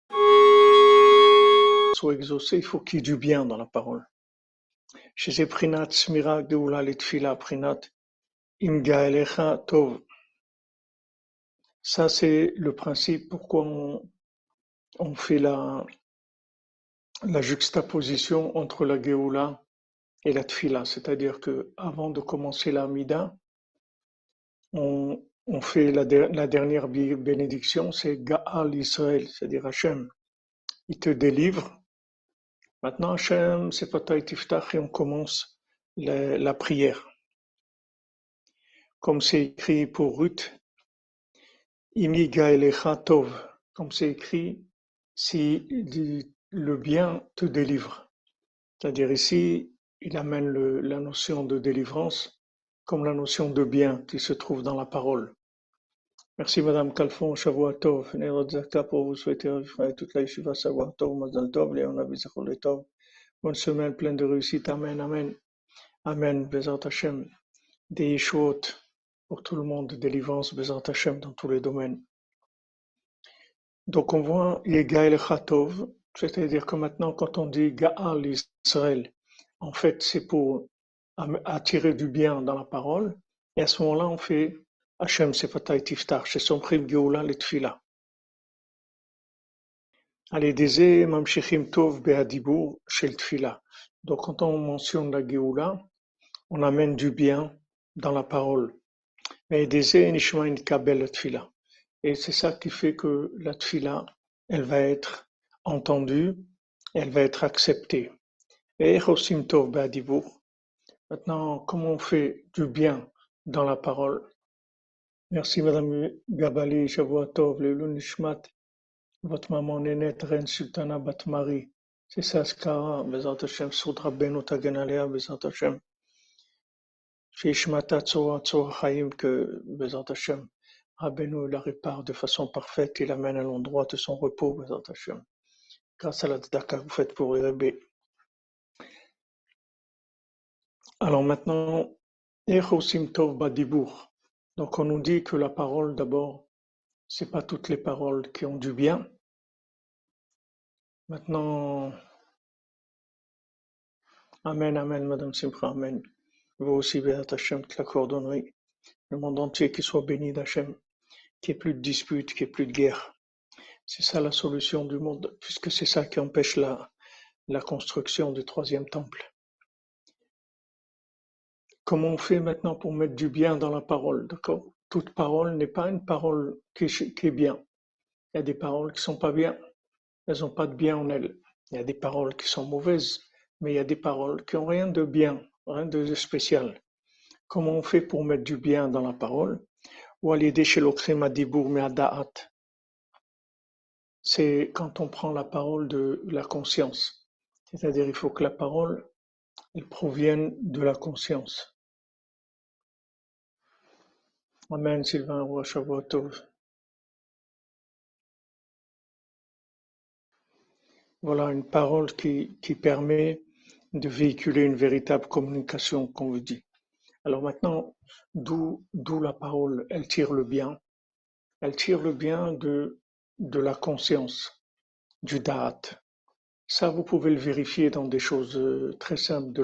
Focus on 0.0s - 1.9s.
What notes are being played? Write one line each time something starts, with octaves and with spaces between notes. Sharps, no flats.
G#4 C#6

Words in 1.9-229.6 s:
soit exaucée, il faut qu'il y ait du bien dans la parole. Chez Prinat Smira Geoula Litfila Prinat Imga Elecha Tov. Ça, c'est le principe pourquoi on, fait la, la juxtaposition entre la Geoula et la Tfila. C'est-à-dire que avant de commencer la Mida, on, on fait la, der- la dernière bénédiction, c'est Gaal Israël, c'est-à-dire Hachem. Il te délivre. Maintenant, Hachem, c'est Fatah Tiftach et on commence la, prière. Comme c'est écrit pour Ruth, Imi Gaelecha Tov. Comme c'est écrit, si le bien te délivre. C'est-à-dire ici, il amène la notion de délivrance comme la notion de bien qui se trouve dans la parole. Merci Madame Calfon, Shavua Tov, pour vous souhaiter toute la Yeshiva Shavua Tov, Mazal Tov, Léon Abizachol Tov. Bonne semaine pleine de réussite. Amen, Amen. Amen, Bezat Hashem. Des Yeshuot pour tout le monde, de délivrance, Bezat Hashem dans tous les domaines. Donc on voit Yegael Chatov, c'est-à-dire que maintenant quand on dit Gaal Israël, en fait c'est pour am- attirer du bien dans la parole, et à ce moment-là on fait Hachem Sefatay Tiftar, chez son prime Geoula le Tfila. Allez, Dezé Mamshechim Tov Be'adibur chez le Tfila. Donc quand on mentionne la Geoula, on amène du bien dans la parole. Et c'est ça qui fait que la tfila, elle va être entendue, elle va être acceptée. Et Maintenant, comment on fait du bien dans la parole? Merci Madame Gabali, Shavuatov, le Nishmat, votre maman Nénette, Reine Sultana Batmari. C'est qu'a Bezat Hashem, Soudra Beno Taganalea, Bezat Hashem. Shishmata Chaim, que Bezat Hashem, Rabbeinu la répare de façon parfaite et l'amène à l'endroit de son repos, Bezat Hashem. Grâce à la que vous faites pour Rebbe. Alors maintenant. Donc on nous dit que la parole d'abord, c'est pas toutes les paroles qui ont du bien. Maintenant, Amen, Amen, Madame Simcha, Amen. Vous aussi, Béat Hachem, que la cordonnerie, le monde entier qui soit béni d'Hachem, qu'il n'y ait plus de disputes, qu'il n'y ait plus de guerre. C'est ça la solution du monde, puisque c'est ça qui empêche la construction du troisième temple. Comment on fait maintenant pour mettre du bien dans la parole, Toute parole n'est pas une parole qui est, bien. Il y a des paroles qui sont pas bien. Elles n'ont pas de bien en elles. Il y a des paroles qui sont mauvaises, mais il y a des paroles qui ont rien de bien, rien de spécial. Comment on fait pour mettre du bien dans la parole? C'est quand on prend la parole de la conscience. C'est-à-dire, il faut que la parole, elle provienne de la conscience. Amen, Sylvain Voilà une parole qui, qui permet de véhiculer une véritable communication, comme vous dit. Alors maintenant, d'où, d'où la parole, elle tire le bien. Elle tire le bien de, de la conscience, du date. Ça, vous pouvez le vérifier dans des choses euh, très simples de